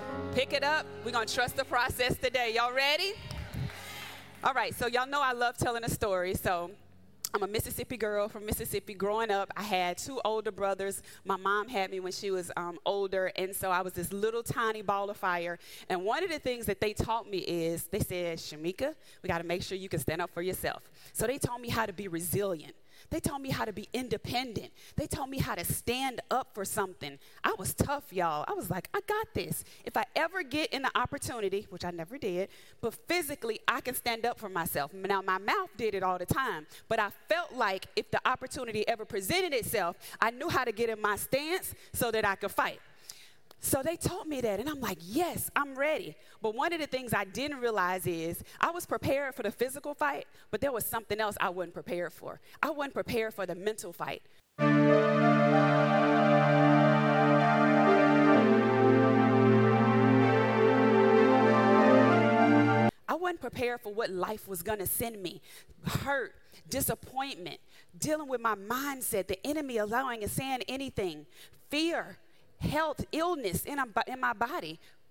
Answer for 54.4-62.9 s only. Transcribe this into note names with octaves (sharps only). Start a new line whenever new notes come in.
D3 A3 D4 D5
D#5
F5
G5
F5
G4
A#2 A3 C4
A4
C5
D5
D#5
A#2 A3 D4 F5
G5